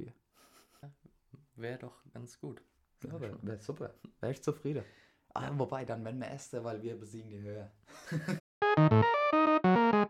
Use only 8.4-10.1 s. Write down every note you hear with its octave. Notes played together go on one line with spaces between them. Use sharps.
G#4
D#3
A2
A#4
D5
D#4
D#4
F#3
A#3
G#3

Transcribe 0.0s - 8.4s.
wir. Wäre doch ganz gut. Ja, wäre wär super. Wäre ich zufrieden. Ah, wobei, dann werden wir Erster, weil wir besiegen die Höhe.